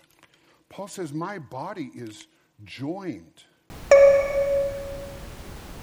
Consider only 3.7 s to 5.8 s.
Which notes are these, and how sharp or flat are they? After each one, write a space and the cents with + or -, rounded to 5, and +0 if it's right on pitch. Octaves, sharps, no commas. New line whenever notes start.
C#5 +5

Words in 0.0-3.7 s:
Paul says, My body is joined